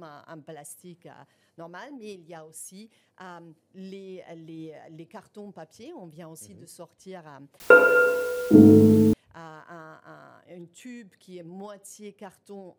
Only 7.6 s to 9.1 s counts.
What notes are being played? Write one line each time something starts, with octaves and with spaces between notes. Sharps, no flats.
B4
G#2 D#3 A3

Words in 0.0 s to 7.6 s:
un, plastique normal, mais il y a aussi les, les, les, cartons papier. On vient aussi de mmh. sortir à,